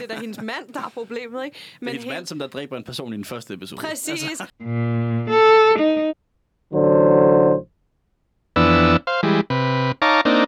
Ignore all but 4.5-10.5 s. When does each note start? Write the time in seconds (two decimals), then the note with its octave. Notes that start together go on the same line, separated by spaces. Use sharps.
4.64 A#2
5.30 A4
5.79 D#4
6.74 A1 D3 F#3 C5
8.56 F2 E3 B3 D4 E6
9.07 C5 F5
9.23 E3 G3 G#3
9.50 C3 B4
10.02 D#4 C#5 F5 A5 A#5 D6
10.25 A#3 C4 D4 D#4